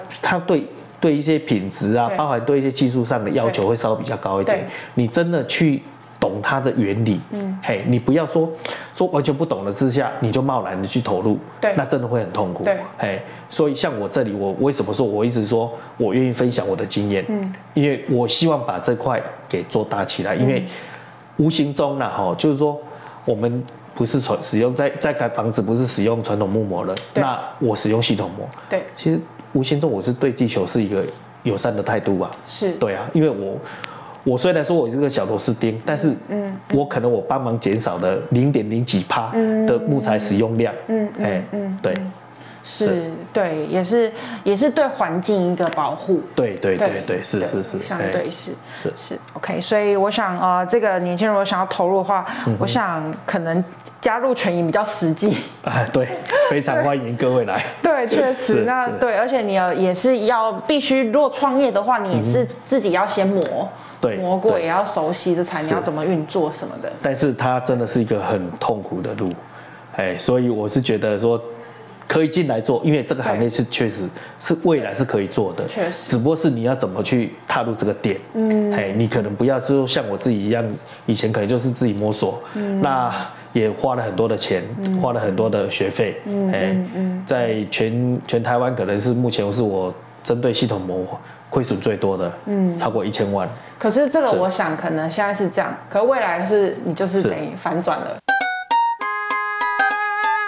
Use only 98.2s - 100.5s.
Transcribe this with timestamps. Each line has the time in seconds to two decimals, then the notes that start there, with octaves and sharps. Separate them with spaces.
98.28 G5
98.41 F#5
98.71 A#5
99.01 G#4 C6
99.30 C6
99.61 B5
99.79 G5
99.90 G#5
100.24 A5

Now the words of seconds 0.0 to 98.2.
他对对一些品质啊，包含对一些技术上的要求会稍微比较高一点。你真的去懂它的原理，嗯，嘿，你不要说。说完全不懂的之下，你就贸然的去投入，对，那真的会很痛苦。对，嘿，所以像我这里，我为什么说我一直说我愿意分享我的经验？嗯，因为我希望把这块给做大起来，因为无形中呢，哈，就是说我们不是传使用在在盖房子，不是使用传统木模了，那我使用系统膜，对，其实无形中我是对地球是一个友善的态度吧？是，对啊，因为我。我虽然说我是个小螺丝钉，但是，嗯，我可能我帮忙减少了零点零几趴的木材使用量，嗯嗯嗯，对，是，对，也是也是对环境一个保护，对对对对，是是是，相对是 是是，OK，所以我想呃，这个年轻人如果想要投入的话，我想可能加入全银比较实际，啊，对，非常欢迎各位来，对，确 实，那对，而且你要也是要必须，如果创业的话，你也是自己要先磨。对，磨过也要熟悉这产品要怎么运作什么的。但是它真的是一个很痛苦的路，哎，所以我是觉得说，可以进来做，因为这个行业是确实是未来是可以做的，确实，只不过是你要怎么去踏入这个点，嗯，哎，你可能不要就像我自己一样，以前可能就是自己摸索，嗯，那也花了很多的钱，嗯、花了很多的学费，嗯嗯嗯，在全全台湾可能是目前是我针对系统膜。亏损最多的，嗯，超过一千万。可是这个我想可能现在是这样，可未来是你就是等于反转了。